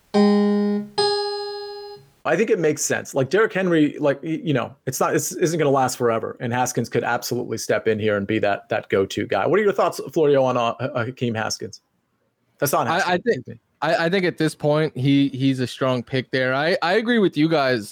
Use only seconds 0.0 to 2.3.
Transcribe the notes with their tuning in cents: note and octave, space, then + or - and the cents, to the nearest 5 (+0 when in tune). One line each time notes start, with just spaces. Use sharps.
G#3 -20 G5 +0
G#4 -30 G#5 +0